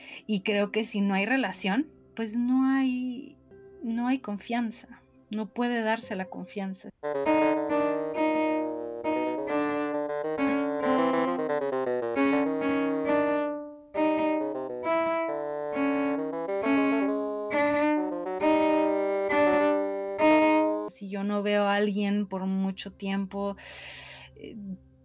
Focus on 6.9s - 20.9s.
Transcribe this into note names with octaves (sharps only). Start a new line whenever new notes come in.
D3
C#3
D3 D#4
D3
D3
D#3 D4
A#2 D#4
A#2 D#4
B2
B2
C#3
D3 D4
D3
D3
D#3
D3 C#4
D3 C4
E3
E3
F3
D#3
D3
C#3
C3
B2
A#2
C#3 C#4
D3
D#3
C#4
D4
G3 D#4
C#3
C3
B2
E4
D3
C#4
D#3
E3
G3
A3 C#4
G#3
A3
G3
G#3
D4
F#3
F3
F#3
G3 D#4
G3 D4
F#3
G3
G#3 D#4
A3
G#3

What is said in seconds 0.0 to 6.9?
Y creo que si no hay relación, pues no hay, no hay confianza. No puede darse la confianza.